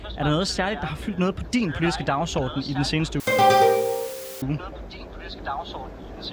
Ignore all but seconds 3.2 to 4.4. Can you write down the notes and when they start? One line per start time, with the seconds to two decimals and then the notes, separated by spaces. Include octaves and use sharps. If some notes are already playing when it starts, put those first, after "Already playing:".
3.27 C5
3.39 G4
3.50 G4
3.61 A#4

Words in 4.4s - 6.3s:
uge?